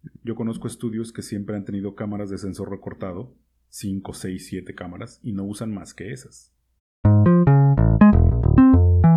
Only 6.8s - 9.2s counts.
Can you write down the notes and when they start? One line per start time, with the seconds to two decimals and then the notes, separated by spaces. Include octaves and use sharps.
7.05 G#2
7.26 F3
7.47 C#3
7.78 A1
8.01 G#3
8.13 E1
8.31 A#1
8.43 D1
8.58 C4
8.73 F2
9.04 E3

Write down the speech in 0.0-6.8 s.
Yo conozco estudios que siempre han tenido cámaras de sensor recortado, 5, 6, 7 cámaras, y no usan más que esas.